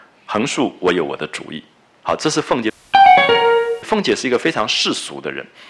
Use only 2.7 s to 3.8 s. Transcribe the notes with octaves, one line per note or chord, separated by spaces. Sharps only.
G5
F#5
C#5
A#4